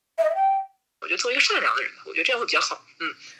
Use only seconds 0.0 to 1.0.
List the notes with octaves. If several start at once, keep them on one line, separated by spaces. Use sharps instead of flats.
E5
D#5
E5
G5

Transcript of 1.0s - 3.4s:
我觉得做一个善良的人，我觉得这样会比较好。嗯。